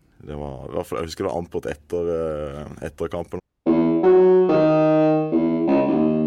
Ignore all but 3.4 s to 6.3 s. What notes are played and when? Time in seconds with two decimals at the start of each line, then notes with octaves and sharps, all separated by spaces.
3.66 E2
4.03 F#3
4.49 D#3
5.32 E2
5.67 C#2
5.87 D#2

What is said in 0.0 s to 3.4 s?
det var, i hvert fall, Jeg husker det var ampert etter, eh, etter kampen.